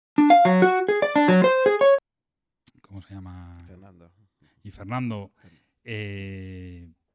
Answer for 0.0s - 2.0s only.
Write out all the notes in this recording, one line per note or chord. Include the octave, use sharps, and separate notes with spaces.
D4
F5
F#3
F#4
G#4
D5
D4
F#3
C5
G#4
C#5